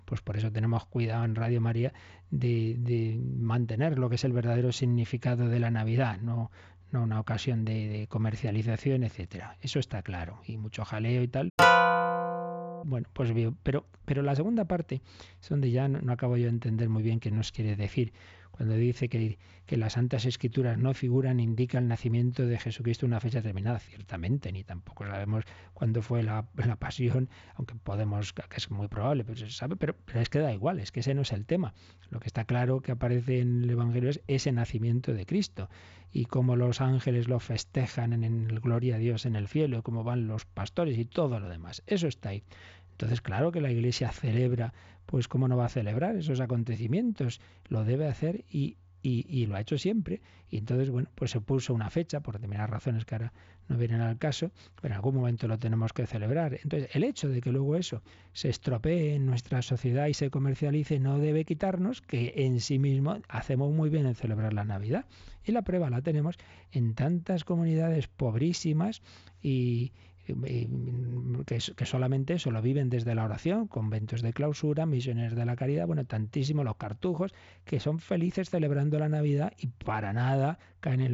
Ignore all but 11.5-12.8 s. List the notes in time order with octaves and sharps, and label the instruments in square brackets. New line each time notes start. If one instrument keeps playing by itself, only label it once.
[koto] F3 B4